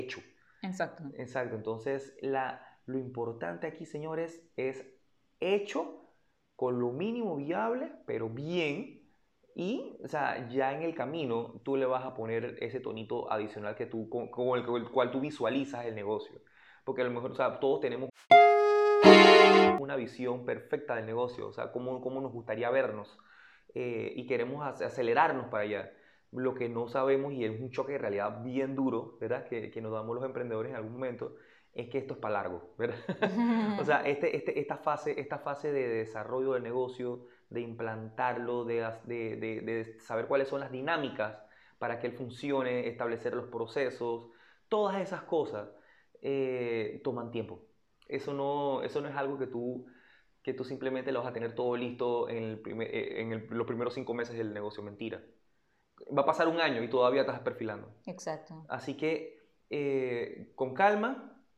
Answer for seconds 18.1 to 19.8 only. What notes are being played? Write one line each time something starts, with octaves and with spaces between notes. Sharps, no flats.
G#4 F5
G3 D#4 F4 F#4 A4